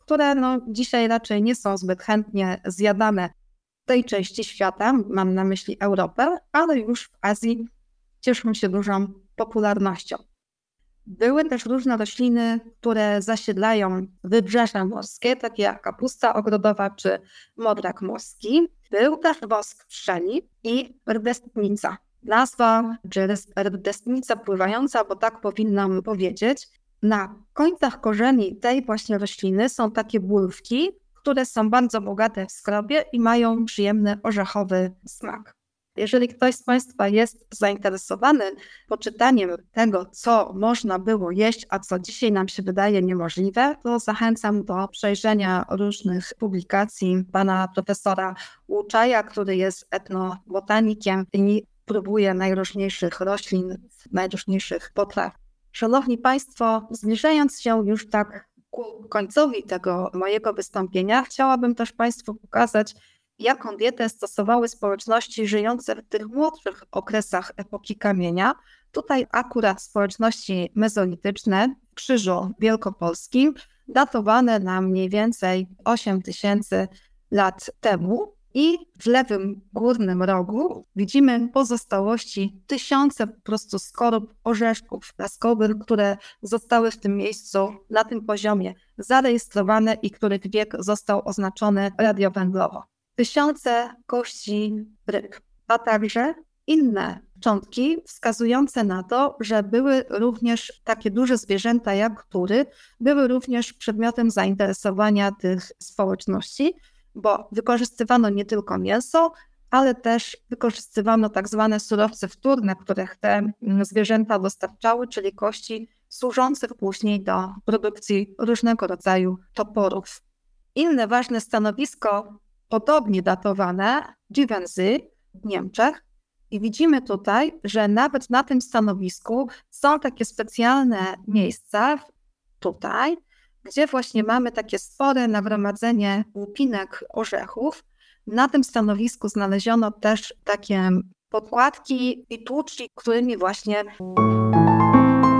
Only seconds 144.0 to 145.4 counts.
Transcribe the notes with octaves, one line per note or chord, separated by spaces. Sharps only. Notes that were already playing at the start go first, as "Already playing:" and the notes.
Already playing: F#3
A2 C#6
E3 G#5
A5
C6
C4 C#6
C6